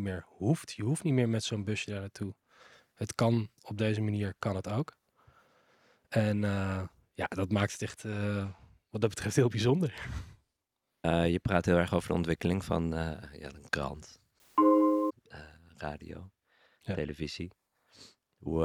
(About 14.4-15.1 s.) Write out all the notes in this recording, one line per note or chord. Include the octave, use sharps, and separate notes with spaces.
D#4 G#4 C5 C6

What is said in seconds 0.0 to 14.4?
meer hoeft. Je hoeft niet meer met zo'n busje daar naartoe. Het kan op deze manier, kan het ook. En eh, ja, dat maakt het echt wat dat betreft heel bijzonder. Je praat heel erg over de ontwikkeling van ja, een krant,